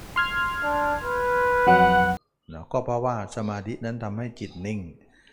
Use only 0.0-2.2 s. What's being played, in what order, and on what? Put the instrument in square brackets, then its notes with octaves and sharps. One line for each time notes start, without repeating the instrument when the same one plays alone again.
[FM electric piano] C6 F6 G#6
[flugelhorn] D4
B4
[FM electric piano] F2 F#3 [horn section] F#5